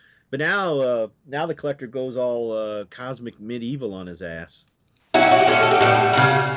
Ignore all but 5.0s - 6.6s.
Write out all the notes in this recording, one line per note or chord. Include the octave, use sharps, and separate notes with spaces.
F#3 C#4 E4 F#4
G4
F#4
G4
D3 A3 C#4 F#4 A4
A4
G4
A2 G3 B3 F#4
C#3 E3 G3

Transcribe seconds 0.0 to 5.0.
But now, uh, now the collector goes all uh, cosmic medieval on his ass,